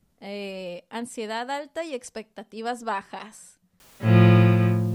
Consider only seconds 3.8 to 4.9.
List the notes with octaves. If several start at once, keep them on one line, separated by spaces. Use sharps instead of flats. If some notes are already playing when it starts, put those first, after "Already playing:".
A2 F3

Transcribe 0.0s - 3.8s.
eh, ansiedad alta y expectativas bajas